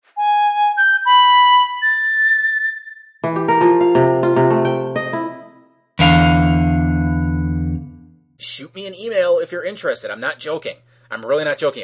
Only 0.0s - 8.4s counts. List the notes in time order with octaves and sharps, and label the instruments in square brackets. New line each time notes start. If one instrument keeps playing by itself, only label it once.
[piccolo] G#5
G6
B5
A6
[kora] E3
G4
A#4
F3
F5
C3
F4
C3
A3
G5
D#5
E4
[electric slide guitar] E2 D3 F5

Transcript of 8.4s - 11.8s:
Shoot me an email if you're interested. I'm not joking. I'm really not joking.